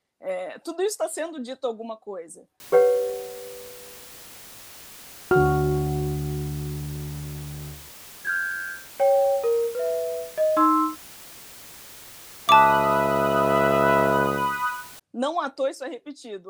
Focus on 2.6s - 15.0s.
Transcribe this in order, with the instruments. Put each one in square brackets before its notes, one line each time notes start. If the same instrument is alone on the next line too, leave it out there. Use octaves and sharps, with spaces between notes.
[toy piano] G4 B4 C#5 F#5
[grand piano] D2 F6 [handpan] F#4
[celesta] F6 G6 G#6
C#5 G5
A#4
B4 E5
D#5
D#4 C6 E6
[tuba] C#2 [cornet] E5 [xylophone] A5 D6 [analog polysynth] B5 D#6 F#6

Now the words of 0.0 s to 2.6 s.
É, tudo isso está sendo dito alguma coisa.